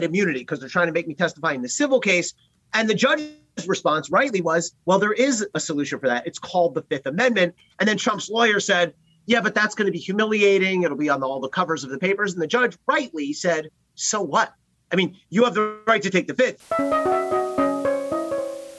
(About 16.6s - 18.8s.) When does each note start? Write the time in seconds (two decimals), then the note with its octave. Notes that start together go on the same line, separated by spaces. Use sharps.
16.71 E5
16.79 C#4
16.92 D#5
17.06 F#4
17.12 E5
17.31 F#4 D#5
17.58 C#4 D#5
17.85 C5 C#5
18.12 E4 D#5
18.31 C#5
18.38 C5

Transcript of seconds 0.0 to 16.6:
immunity because they're trying to make me testify in the civil case. And the judge's response, rightly, was, well, there is a solution for that. It's called the Fifth Amendment. And then Trump's lawyer said, yeah, but that's going to be humiliating. It'll be on all the covers of the papers. And the judge rightly said, so what? I mean, you have the right to take the fifth.